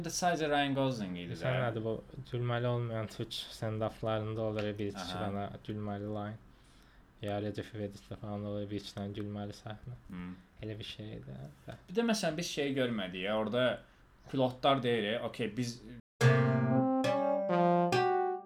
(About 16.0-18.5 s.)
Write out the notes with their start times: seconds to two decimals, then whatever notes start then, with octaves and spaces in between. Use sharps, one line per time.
16.21 A2 C3 A#3
16.69 C4
17.04 G3 C#4
17.49 F3
17.92 F#4 G4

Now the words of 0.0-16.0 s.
bu da sadəcə Ryan Gosling idi də. Sən nədir bu gülməli olmayan türk stand-uplarında olur ya, bir iki Aha. dənə gülməli line. Ya Recep İvedikdə falan iki dənə gülməli səhnə. Hmm. Elə bir şeydir. hə. Bir də məsələn biz şey görmədik ya, orada pilotlar deyir, "Okay, biz